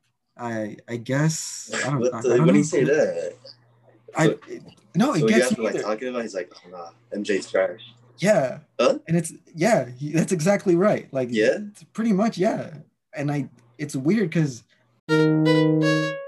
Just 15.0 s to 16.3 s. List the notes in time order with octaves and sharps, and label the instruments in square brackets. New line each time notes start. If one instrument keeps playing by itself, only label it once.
[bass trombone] D#3 [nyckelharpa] A#4
[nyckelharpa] B4
C#5